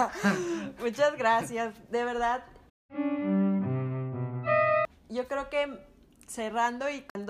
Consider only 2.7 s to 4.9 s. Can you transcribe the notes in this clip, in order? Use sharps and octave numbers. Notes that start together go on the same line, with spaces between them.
C#4 D4
G3
C3
B2
D#5 E5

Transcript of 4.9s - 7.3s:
yo creo que cerrando y